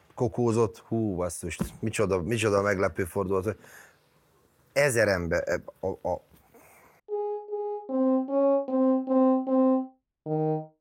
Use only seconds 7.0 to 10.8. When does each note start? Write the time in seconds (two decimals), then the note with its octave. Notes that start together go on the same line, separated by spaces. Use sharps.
7.10 G#4
7.49 G#4
7.89 C4
8.29 C#4
8.68 C4
9.08 C4
9.47 C4
10.26 D#3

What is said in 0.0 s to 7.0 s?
kokózott, hú, basszus, micsoda, micsoda meglepő fordulat. Ezer ember, a, a